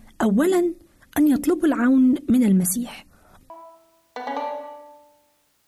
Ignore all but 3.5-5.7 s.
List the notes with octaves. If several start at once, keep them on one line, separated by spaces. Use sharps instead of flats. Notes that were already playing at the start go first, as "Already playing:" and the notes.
Already playing: E4
B3
C#4
D4